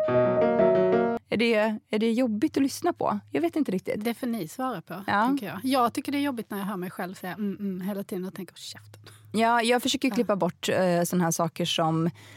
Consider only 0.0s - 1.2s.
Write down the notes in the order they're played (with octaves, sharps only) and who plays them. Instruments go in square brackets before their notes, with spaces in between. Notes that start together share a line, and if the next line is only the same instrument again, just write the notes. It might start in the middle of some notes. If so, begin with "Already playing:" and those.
Already playing: [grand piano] D#5
[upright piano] B2
[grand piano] D#5
[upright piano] F#3
[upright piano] A#3 [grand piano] D#5
[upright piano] F#3 [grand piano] E5
[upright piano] F#3
A#3